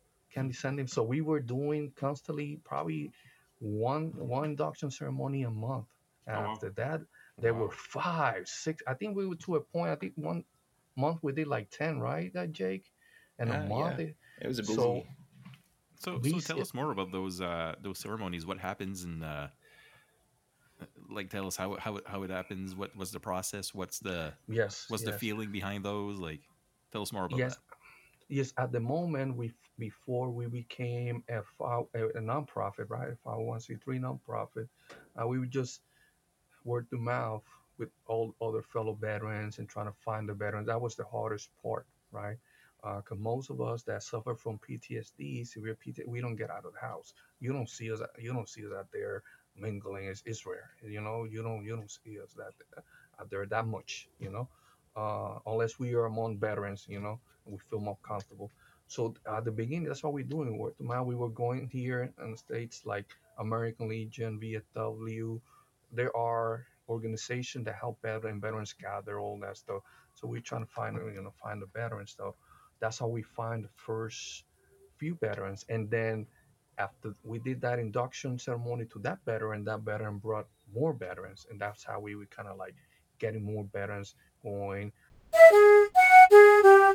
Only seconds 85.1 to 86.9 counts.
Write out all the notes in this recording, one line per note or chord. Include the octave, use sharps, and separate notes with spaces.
E5
G#4
F#5
G#4
G4